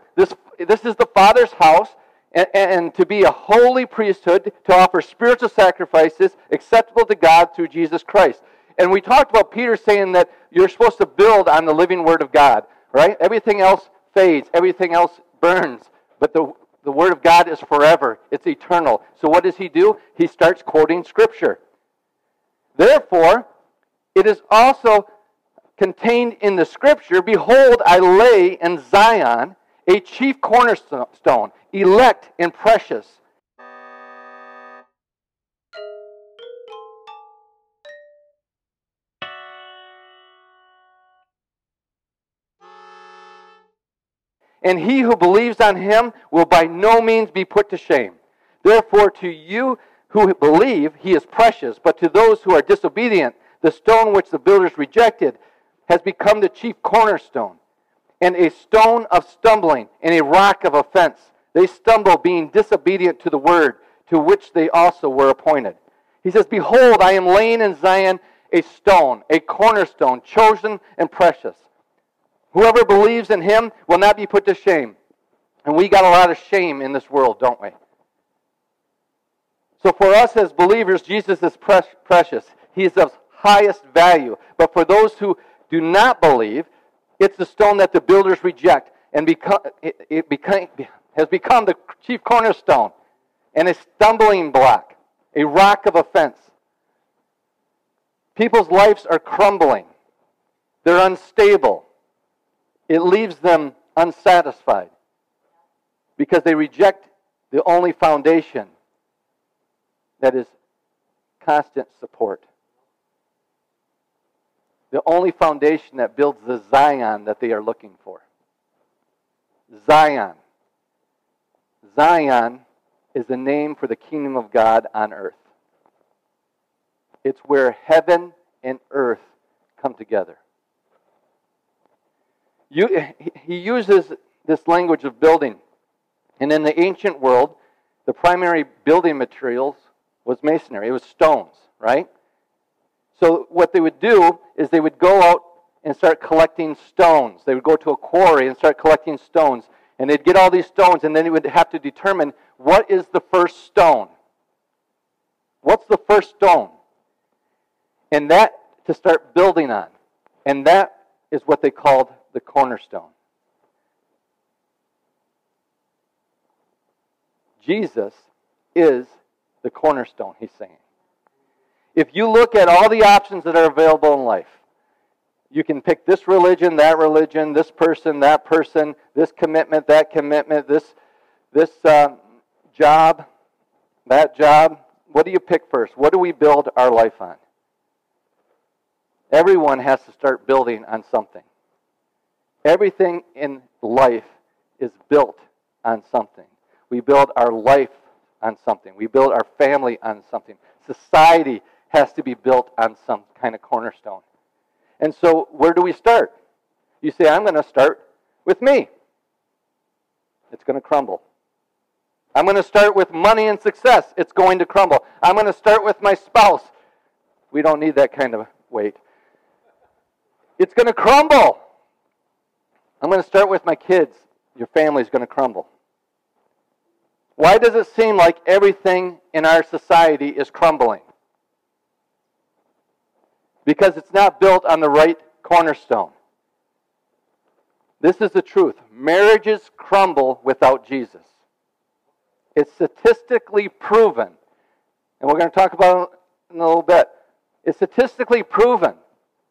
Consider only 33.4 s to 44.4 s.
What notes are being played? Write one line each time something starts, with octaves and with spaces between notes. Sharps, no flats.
B3 G4 C#5 D#5 A5
G#4 D#5 E5 F6
A#4 B4
A4 G#5 C6
G#5 A5 D6
D5 A#6
F#4 D5 E5
F#3 G#4 A4